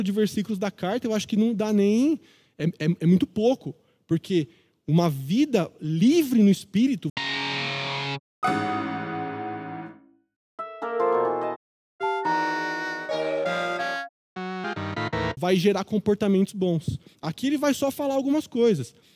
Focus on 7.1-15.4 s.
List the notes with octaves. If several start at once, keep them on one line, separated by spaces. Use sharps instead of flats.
C#3 A#5
A1 G#2 F#5 D#6
E5
A#3 A4 A#4 D5
F3
B2 C#6
E3
D#5 A5
G4 F5 A5
E2 D#3 D#4 F#4 A#5
D#2 A#4 C#5 D#5 G#5
A#2 F3 G3 F5
C#4 F5
F#3
G#3 F4 G4
G2 D#3
A2 D#3 F4 B5
D#2 A2 E3 A#4 B4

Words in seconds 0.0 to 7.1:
de versículos da carta, eu acho que não dá nem. É, é, é muito pouco, porque uma vida livre no espírito